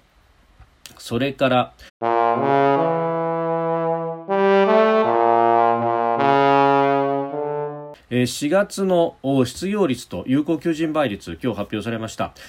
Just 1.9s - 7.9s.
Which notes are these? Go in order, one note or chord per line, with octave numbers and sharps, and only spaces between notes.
A#2
C#3
E3
G3
A3
A#2
A#2
C#3
D3